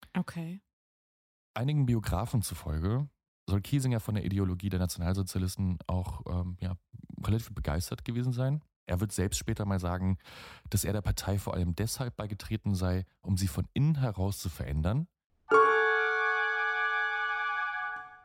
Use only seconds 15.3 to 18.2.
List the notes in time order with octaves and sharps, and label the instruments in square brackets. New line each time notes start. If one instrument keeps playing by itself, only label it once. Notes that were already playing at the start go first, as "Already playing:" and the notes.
[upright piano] A4 [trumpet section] F#5 G#5 D6 [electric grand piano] C#6 F6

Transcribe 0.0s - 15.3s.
Okay. Einigen Biografen zufolge soll Kiesinger von der Ideologie der Nationalsozialisten auch ähm, ja, relativ begeistert gewesen sein. Er wird selbst später mal sagen, dass er der Partei vor allem deshalb beigetreten sei, um sie von innen heraus zu verändern